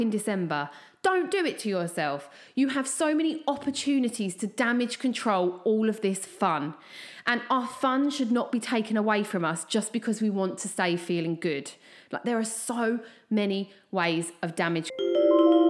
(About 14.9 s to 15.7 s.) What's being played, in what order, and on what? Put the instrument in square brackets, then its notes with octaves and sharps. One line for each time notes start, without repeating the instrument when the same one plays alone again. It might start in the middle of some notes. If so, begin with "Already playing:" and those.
Already playing: [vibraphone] C5
[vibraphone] F4 [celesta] G4
[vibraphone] E4 [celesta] D5
[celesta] C6
[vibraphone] E4
[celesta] F5
[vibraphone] F4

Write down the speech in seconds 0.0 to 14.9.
in December. Don't do it to yourself. You have so many opportunities to damage control all of this fun. And our fun should not be taken away from us just because we want to stay feeling good. Like there are so many ways of damage